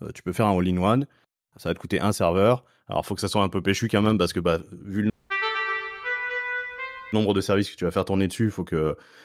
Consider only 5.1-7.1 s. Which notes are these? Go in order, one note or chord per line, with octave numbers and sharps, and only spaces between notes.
G4
A4
G4
G4
B4
B4
B4
C5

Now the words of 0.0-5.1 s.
Tu peux faire un all-in-one, ça va te coûter un serveur. Alors faut que ça soit un peu péchu quand même parce que bah, vu le